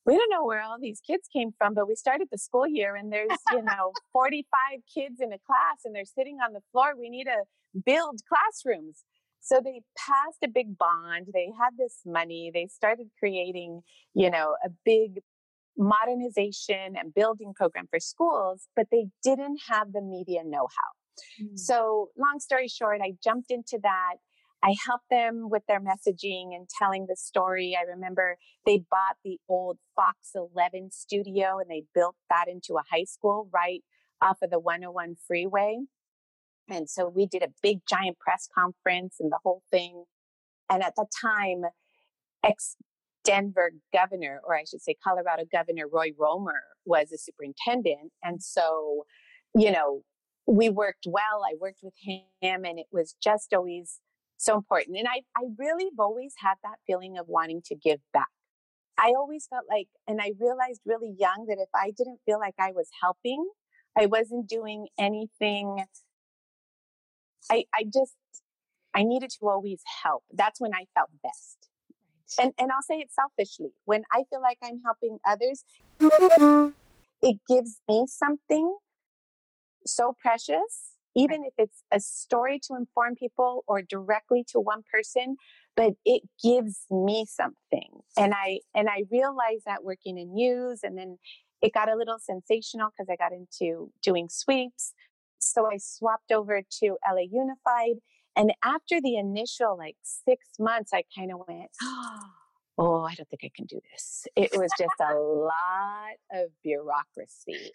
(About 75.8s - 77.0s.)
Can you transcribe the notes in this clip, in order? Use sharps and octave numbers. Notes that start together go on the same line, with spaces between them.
D#4
D#5
F#4
E5
D4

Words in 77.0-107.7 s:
it gives me something so precious, even if it's a story to inform people or directly to one person, but it gives me something. And I, and I realized that working in news and then it got a little sensational because I got into doing sweeps. So I swapped over to LA Unified. And after the initial like six months, I kind of went, oh, I don't think I can do this. It was just a lot of bureaucracy.